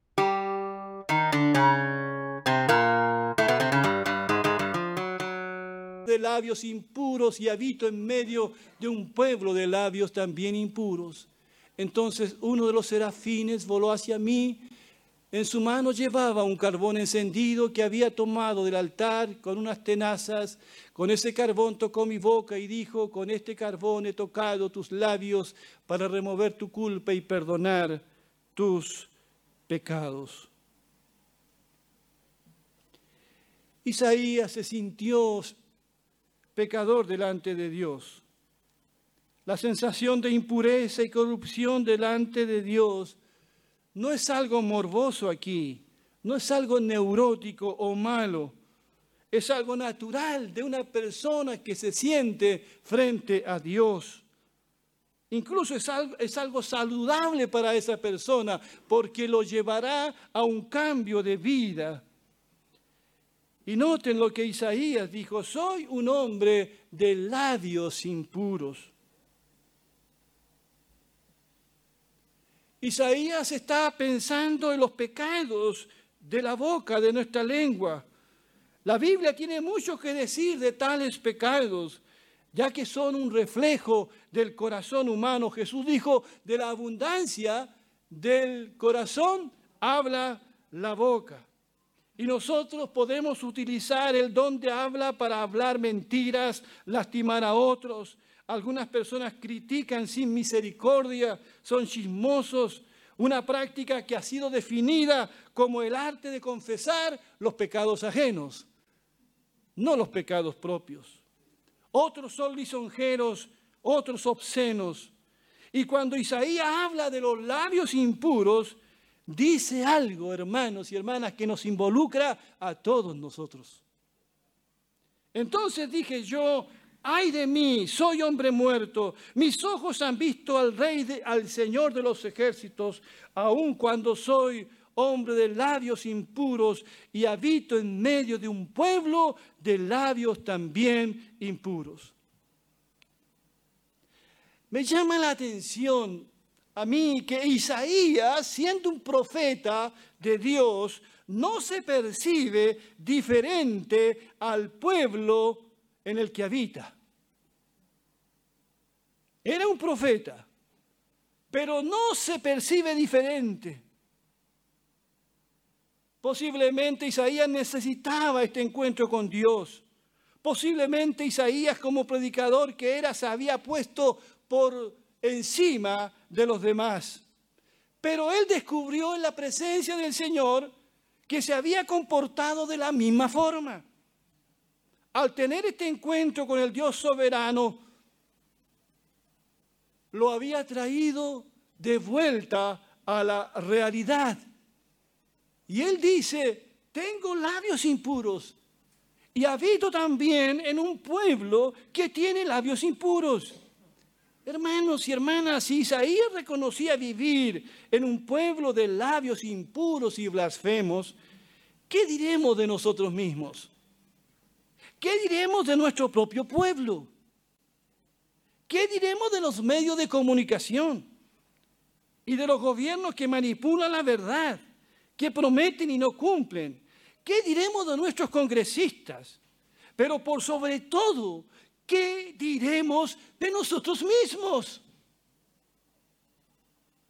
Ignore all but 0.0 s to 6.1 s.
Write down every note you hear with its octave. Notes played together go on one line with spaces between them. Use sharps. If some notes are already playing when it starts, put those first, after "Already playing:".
G3 G4
D#3 D#4
D3 D4
C#3 C#4
C3 C4
A#2 A#3
A2 A3
B2 B3
C3 C4
C#3 C#4
G2 G3
G2 G3
G#2 G#3
G#2 G#3
G2 G3
F3
F#3
F#3